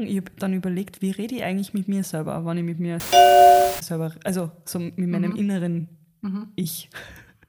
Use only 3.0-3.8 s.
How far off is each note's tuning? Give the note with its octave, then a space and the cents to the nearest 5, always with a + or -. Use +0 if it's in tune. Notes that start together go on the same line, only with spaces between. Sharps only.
F#4 +35 D5 -15 F5 +25